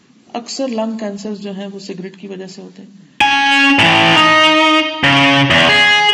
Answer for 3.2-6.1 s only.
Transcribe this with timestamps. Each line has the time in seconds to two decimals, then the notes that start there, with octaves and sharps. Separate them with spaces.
3.21 C#4 G#5
3.79 A2 E3
4.16 D#4
5.04 C#3
5.50 E2
5.69 G#4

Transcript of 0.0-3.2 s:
اکثر لنگ کینسر جو ہے وہ سگریٹ کی وجہ سے ہوتے ہیں۔